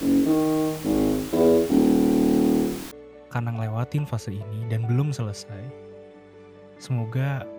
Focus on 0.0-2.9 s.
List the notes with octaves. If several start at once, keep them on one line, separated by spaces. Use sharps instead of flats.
F#1
D#3
G#1
E2
D#1